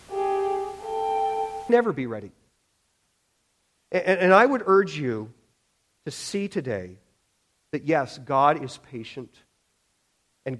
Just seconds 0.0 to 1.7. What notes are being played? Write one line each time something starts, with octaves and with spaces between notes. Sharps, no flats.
G4 G#4
A4 G5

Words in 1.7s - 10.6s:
never be ready. And, and I would urge you to see today that yes, God is patient and